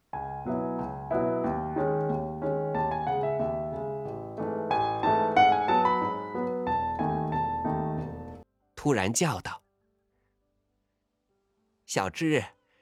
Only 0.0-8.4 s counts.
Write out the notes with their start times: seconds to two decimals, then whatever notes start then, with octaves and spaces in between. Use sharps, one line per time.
0.13 C#2 G#5
0.45 B2 F#3 B3 E4
0.79 C#2
1.11 B2 F#3 B3 E4
1.44 D#2
1.76 D#3 G#3 C#4
2.09 D#2
2.42 D#3 G#3 C#4
2.74 D#2 A5
2.91 G#5
3.07 C#3 G#3 F#5
3.23 E5
3.39 D#2 E5
3.72 C#3 G#3
4.05 A1
4.38 G#2 E3 A3
4.70 A1 G#5
5.03 G#2 E3 A3 A5
5.37 G#2 F#5
5.52 G#5
5.68 F#3 B3 A5
5.85 B5
6.01 G#2
6.34 F#3 B3
6.66 E1 A5
6.99 D#2 D#3 A3 D#4 G#5
7.32 E1 A5
7.64 D#2 D#3 A3 D#4
7.97 E1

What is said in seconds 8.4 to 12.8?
突然叫道：“小芝，